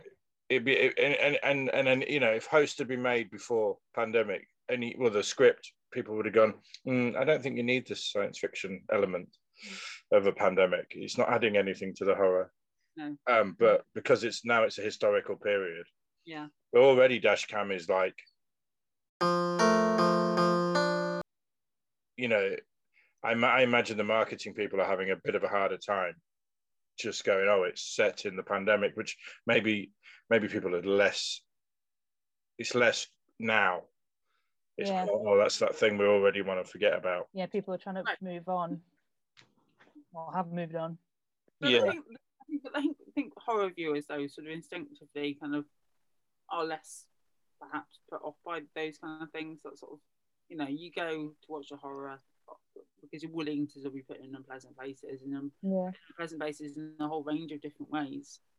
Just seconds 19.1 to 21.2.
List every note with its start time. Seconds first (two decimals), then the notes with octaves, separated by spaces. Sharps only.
19.21 F3
19.59 A3 A#4
19.98 F3
20.37 F3
20.75 D4